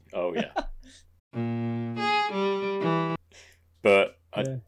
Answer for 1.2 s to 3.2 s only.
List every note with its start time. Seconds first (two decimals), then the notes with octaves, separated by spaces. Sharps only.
1.33 A#2
1.99 G#4
2.33 G3
2.80 E3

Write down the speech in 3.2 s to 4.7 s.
but I, Yeah.